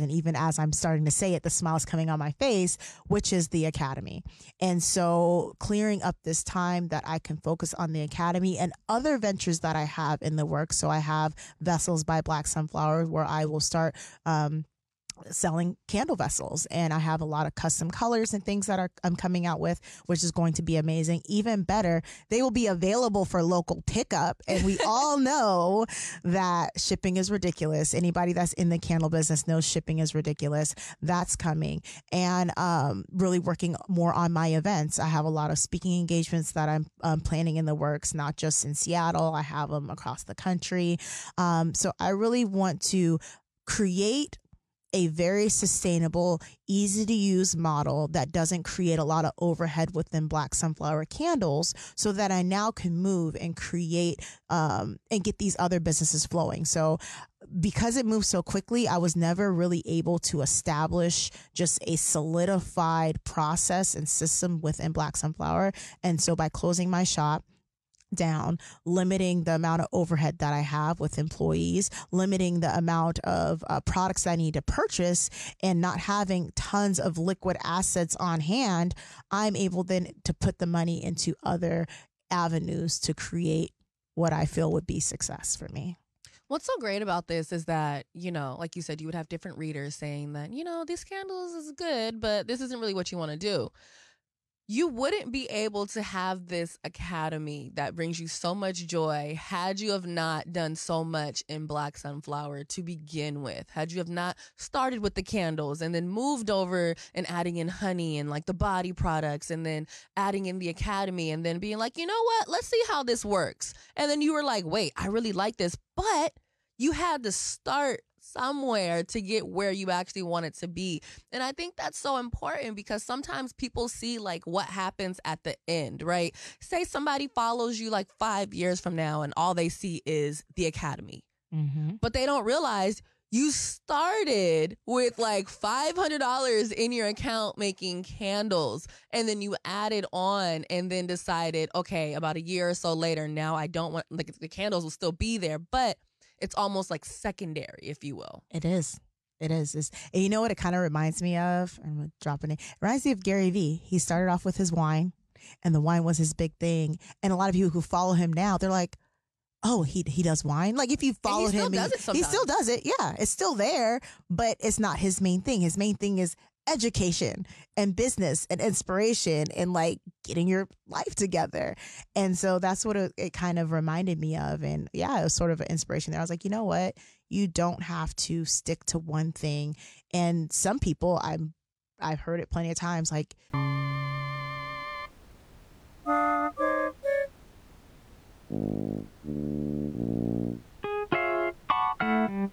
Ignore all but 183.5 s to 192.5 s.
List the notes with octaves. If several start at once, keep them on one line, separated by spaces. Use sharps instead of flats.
C#3 D5 C6
D4 F5 D#6
D#4 C5 C#5 D6
C#5 D5
G#1
D2
A#1
G#4
F4 G#4 C#5 E5 F5
F#5 A5 B5 C#6 D6
A3 E4 F#5 F6
G3